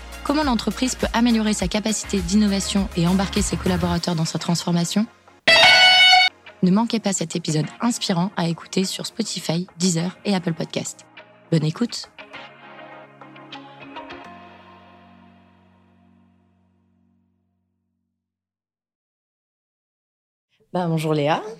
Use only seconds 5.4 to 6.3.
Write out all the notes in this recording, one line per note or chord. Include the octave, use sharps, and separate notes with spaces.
E5
A#5
F#5